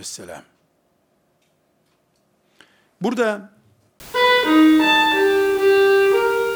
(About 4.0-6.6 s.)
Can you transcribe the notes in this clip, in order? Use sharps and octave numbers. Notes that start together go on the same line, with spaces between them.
B4
D#4
A5
G4
G4
A#4